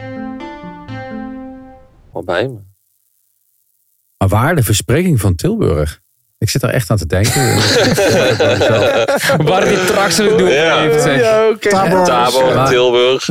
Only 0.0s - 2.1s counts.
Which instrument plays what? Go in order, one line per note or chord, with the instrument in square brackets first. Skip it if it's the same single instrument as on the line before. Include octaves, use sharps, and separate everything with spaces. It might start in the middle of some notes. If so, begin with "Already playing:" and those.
Already playing: [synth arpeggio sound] A2 [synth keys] C4
[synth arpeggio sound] A3
[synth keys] D4 [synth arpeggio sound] E4
[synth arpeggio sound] F3
[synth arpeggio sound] A2 [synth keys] C4
[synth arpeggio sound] A3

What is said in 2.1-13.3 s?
wel bij. Maar- Maar waar de verspreking van Tilburg? Ik zit er echt aan te denken. Waar traag zullen doen Ja. heeft. Zeg. Ja. Tabor, Tilburg.